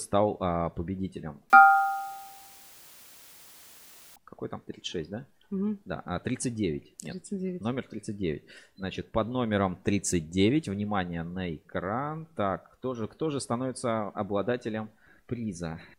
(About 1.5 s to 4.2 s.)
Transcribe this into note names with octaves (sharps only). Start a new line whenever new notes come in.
G5 D#6 F6